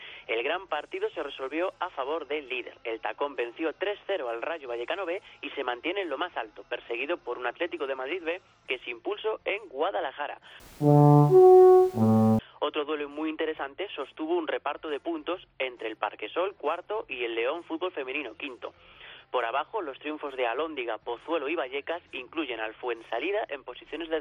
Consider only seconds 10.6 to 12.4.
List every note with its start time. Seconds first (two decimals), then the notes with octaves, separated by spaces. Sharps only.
10.81 D3
11.31 F#4
11.96 A2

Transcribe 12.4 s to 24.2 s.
Otro duelo muy interesante sostuvo un reparto de puntos entre el Parquesol cuarto y el León Fútbol Femenino quinto. Por abajo, los triunfos de Alóndiga, Pozuelo y Vallecas incluyen al Fuensalida en posiciones de